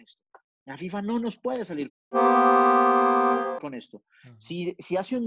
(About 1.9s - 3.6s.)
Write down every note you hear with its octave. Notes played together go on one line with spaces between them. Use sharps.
A#3 B3 G4 C5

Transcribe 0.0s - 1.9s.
esto. La FIFA no nos puede salir